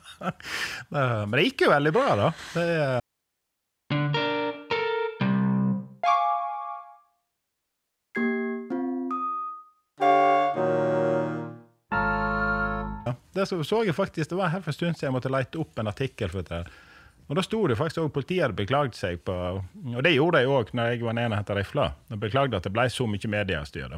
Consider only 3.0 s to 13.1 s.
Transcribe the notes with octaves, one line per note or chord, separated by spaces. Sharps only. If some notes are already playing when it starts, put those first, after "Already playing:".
D3
D4 A#4
A4 A#4
C3 G3
F5 G#5 C#6 D6
A#3 G4 G#6 C7
C4 F4
D#6
D3 G4 C#5 F5
A#2 D#3 F#3 D#4
G#1 G#3 F4 A4 C#5 A5 A#5 F6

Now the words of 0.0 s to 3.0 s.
Men det gikk jo veldig bra, da. Det,